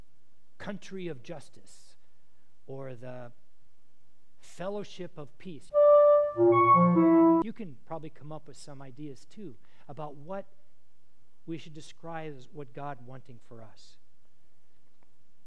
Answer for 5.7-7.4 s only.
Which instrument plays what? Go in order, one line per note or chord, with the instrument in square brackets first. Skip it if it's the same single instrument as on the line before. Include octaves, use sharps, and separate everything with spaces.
[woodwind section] D5
A#2
C#6
F3
E4